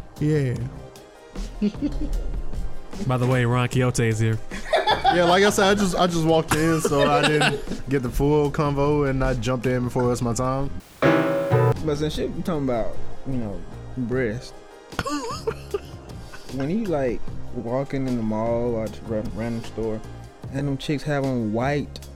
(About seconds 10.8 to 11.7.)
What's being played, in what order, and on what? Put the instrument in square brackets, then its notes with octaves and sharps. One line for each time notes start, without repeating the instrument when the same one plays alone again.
[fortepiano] C3 D#3 E3 [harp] C#5
[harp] D#1 B2 A4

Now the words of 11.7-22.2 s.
But since shit we talking about, you know, breast. when you like walking in the mall or just random store, and them chicks have on white